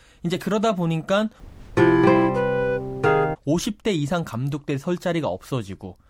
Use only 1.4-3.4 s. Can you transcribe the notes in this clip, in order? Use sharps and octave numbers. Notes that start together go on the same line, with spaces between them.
C3 F3 E4
G3 C5
B4
D#3 G#4 F5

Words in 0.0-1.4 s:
이제 그러다 보니까